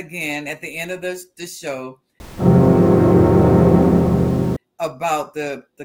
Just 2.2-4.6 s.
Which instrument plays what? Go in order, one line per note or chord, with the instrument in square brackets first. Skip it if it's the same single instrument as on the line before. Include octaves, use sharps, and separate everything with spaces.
[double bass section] E2 G#2 C3 D#3 F3 F#3